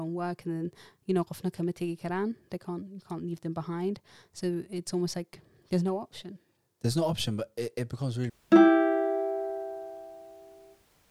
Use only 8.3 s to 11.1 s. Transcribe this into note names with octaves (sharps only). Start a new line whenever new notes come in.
E4 G4